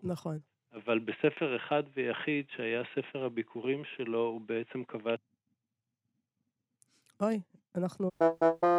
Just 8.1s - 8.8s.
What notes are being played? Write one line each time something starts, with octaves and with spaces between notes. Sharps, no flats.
E3
E3
F3